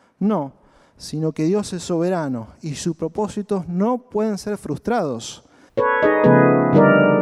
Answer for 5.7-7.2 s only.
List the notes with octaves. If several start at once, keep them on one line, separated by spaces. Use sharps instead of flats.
A4 B4 C#5
D#4 G#4 D#5
C#3 F3 A3 B3 G#4 B4
D3 G3 D#4 A#4 D5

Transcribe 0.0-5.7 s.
No, sino que Dios es soberano y sus propósitos no pueden ser frustrados.